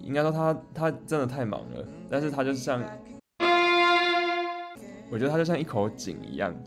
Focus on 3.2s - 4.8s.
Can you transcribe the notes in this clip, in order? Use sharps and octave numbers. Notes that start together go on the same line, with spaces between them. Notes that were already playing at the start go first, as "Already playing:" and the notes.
F4 F5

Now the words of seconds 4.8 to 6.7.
我觉得他就像一口井一样，